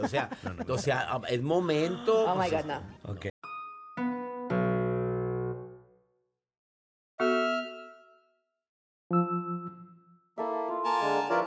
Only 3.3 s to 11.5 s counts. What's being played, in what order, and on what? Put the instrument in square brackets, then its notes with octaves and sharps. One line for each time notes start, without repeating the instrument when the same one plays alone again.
[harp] D#6
B3
B1
[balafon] B3 F#4 A4 [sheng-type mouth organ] E5 F6
[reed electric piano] F3 E6
[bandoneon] A#3 [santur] E4 A4 E5
[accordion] F4 [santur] F5
[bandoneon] A#3 [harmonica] A#4 G#5 A5
[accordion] D3 G#3
[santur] F3 E4 B4 [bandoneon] F4 A#4 D5 [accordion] C#5